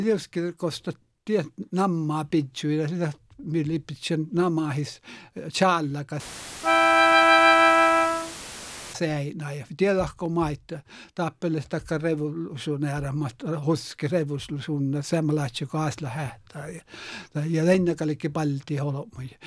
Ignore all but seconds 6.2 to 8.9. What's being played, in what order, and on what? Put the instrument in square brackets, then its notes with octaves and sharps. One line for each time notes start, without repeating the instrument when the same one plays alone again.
[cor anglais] E4 [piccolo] G5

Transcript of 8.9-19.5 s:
seinä ja noh, eh, noh, tiedäkö maita. Tappelesta ka revolutionäära mutta huski revolutionäära semmoilaatsi kaasla hähtää ja ja noh, lennakallikki palti holomui